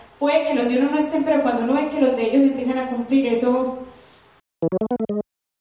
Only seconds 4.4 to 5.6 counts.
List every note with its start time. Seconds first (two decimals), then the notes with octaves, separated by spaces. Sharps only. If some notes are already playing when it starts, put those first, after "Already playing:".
4.63 E3
4.72 F#3
4.81 A3
4.91 B3
5.00 A3
5.09 G#3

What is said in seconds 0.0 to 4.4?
puede que los de uno no estén, pero cuando uno ve que los de ellos empiezan a cumplir, eso